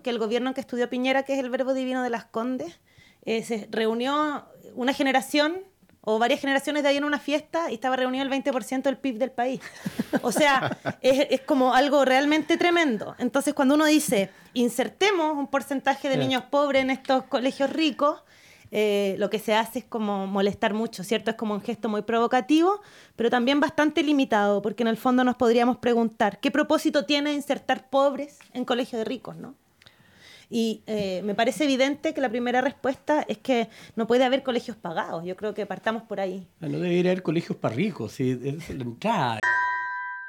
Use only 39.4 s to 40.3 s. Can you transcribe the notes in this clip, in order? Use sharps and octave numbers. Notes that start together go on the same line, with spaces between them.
B5 G6 A6 A#6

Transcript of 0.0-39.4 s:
que el gobierno que estudió Piñera, que es el verbo divino de las Condes, eh, se reunió una generación o varias generaciones de ahí en una fiesta y estaba reunido el 20% del PIB del país. O sea, es, es, como algo realmente tremendo. Entonces, cuando uno dice, insertemos un porcentaje de niños pobres en estos colegios ricos, eh, lo que se hace es como molestar mucho, ¿cierto? Es como un gesto muy provocativo, pero también bastante limitado, porque en el fondo nos podríamos preguntar, ¿qué propósito tiene insertar pobres en colegios de ricos, no? Y eh, me parece evidente que la primera respuesta es que no puede haber colegios pagados. Yo creo que partamos por ahí. Ah, no debería haber colegios para ricos, sí, es la entrada,